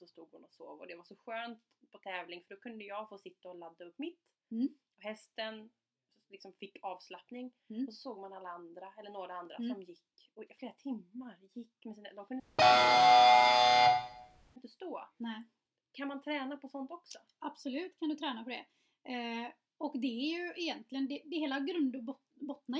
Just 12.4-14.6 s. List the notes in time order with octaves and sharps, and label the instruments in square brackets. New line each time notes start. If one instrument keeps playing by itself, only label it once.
[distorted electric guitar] D#5 F#5